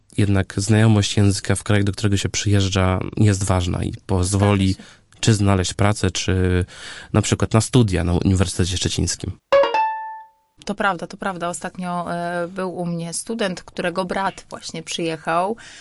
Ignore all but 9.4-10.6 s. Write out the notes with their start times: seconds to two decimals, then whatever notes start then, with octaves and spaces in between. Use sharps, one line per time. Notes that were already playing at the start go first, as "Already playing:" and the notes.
9.52 C#5
9.63 A#4
9.74 A5